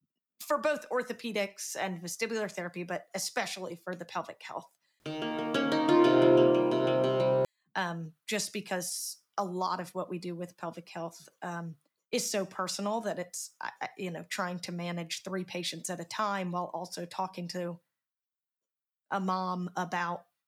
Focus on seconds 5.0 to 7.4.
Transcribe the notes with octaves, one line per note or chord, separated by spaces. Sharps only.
D#3
A#3
A#3
A#3 C#4
D#3 D#4
D#3 F4
C3 F4
G3
A#3
G3
C3
G3
C3
G3